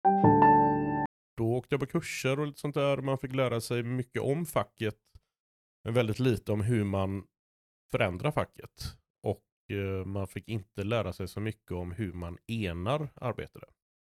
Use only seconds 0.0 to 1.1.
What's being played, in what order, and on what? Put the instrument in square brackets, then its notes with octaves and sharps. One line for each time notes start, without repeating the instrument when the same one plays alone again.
[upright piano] G3 G5
D2 A5
A5